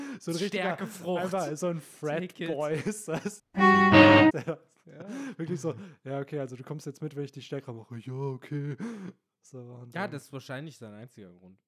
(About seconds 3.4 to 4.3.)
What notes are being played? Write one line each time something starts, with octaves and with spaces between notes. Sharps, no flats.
G3 F#4
G#2 D3 D#4 C#5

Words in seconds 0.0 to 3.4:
so ein Stärkefrucht. Einfach so ein. Frat-Boy ist das.